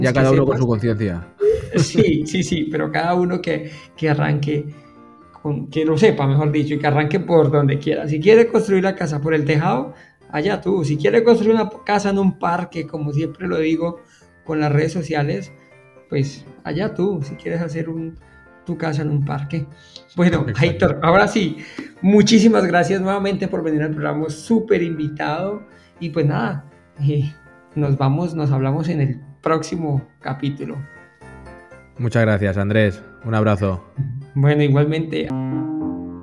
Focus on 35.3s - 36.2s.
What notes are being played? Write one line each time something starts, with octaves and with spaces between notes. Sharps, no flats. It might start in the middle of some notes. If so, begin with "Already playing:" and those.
Already playing: C3
D#3
F2